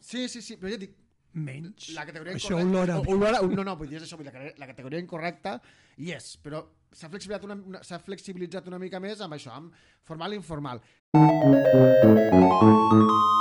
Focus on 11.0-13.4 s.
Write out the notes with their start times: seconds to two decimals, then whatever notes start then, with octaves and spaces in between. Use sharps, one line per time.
11.14 D#3 F#5 A5
11.29 E5
11.42 C#3 D#5
11.53 C#5
11.65 C5 D#5
11.73 C3
12.02 A2 A4 C#5
12.17 C#5 E5
12.32 F#2 E5 G#5
12.41 F#5 A5
12.51 G#5 C6
12.61 A2 A5 C#6
12.91 A2 D#6
13.01 C#6
13.09 C6 D#6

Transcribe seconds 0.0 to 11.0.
Sí, sí, sí, però ja dic, Menys. la categoria Això incorrecta... olora olora, no, no, vull dir, és això, la, la categoria incorrecta hi és, però s'ha flexibilitzat, una, una, s'ha flexibilitzat una mica més amb això, amb formal i informal.